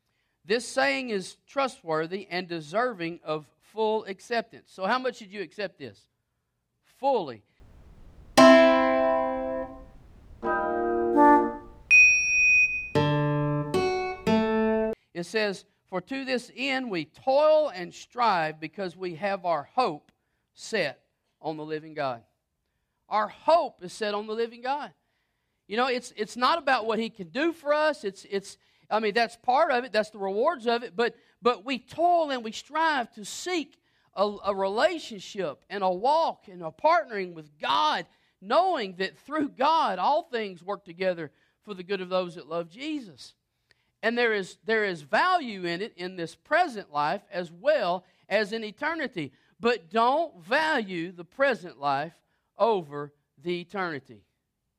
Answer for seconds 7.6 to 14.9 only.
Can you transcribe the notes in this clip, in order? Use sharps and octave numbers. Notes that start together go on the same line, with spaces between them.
C4 E4
A#2 G3 D#4
D4
D#7
D3
F#4
A3